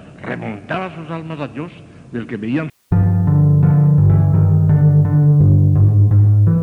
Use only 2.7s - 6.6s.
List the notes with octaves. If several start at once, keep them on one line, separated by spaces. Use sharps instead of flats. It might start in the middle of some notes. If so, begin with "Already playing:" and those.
G2 F3
D3
D3 F3
G2
E3
G2 D#3
D3
D3
G2
G#2
G#2
E3